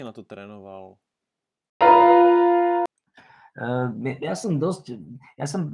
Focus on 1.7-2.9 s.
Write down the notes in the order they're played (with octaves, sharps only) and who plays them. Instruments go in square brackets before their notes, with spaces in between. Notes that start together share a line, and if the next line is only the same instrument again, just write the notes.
[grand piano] F4 B4 F5 A#5